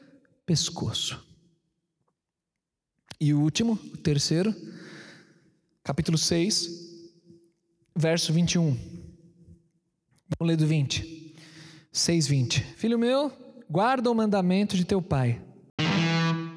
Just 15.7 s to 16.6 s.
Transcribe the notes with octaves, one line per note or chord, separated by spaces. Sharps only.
D#3
E2
G2
E3